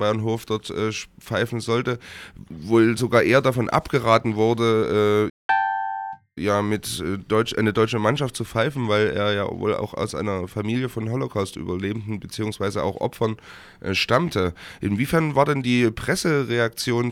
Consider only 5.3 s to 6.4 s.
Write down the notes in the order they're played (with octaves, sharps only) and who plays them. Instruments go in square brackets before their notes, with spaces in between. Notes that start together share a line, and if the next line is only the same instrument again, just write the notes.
[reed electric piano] G5 A5 G6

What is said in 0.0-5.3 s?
Bayernhof dort äh, pfeifen sollte, wohl sogar eher davon abgeraten wurde,